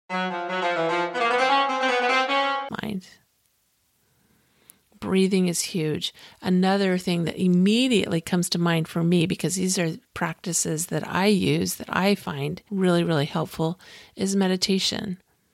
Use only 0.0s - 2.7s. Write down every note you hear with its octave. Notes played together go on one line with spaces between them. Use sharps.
F#3
F3
F#3
F3
E3
F3
B3
A#3
B3
C4
C#4
C4
C4
B3
B3
C4
C#4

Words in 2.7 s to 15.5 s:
mind breathing is huge. Another thing that immediately comes to mind for me, because these are practices that I use that I find really, really helpful, is meditation.